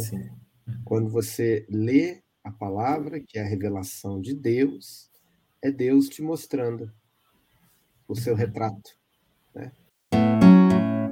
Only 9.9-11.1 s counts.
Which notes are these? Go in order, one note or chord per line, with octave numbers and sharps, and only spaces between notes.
A2 B3
F#3 C#4
A2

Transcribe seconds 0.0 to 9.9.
Sim. Quando você lê a palavra, que é a revelação de Deus, é Deus te mostrando o seu retrato. Né?